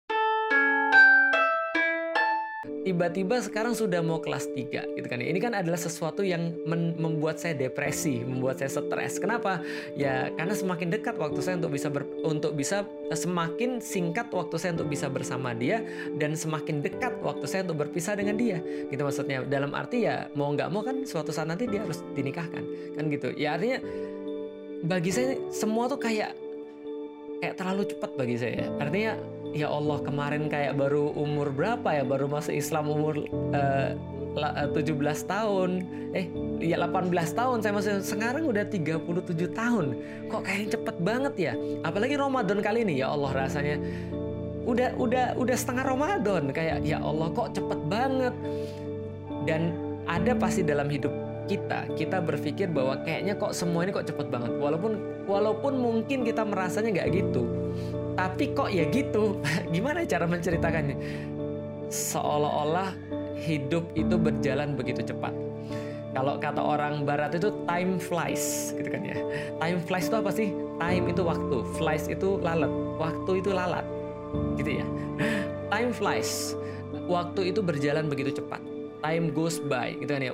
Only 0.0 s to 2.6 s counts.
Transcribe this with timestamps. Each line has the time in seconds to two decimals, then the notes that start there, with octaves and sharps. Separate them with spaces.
0.10 A4
0.51 C#4
0.92 G5
1.33 E5
1.75 E4
2.15 A5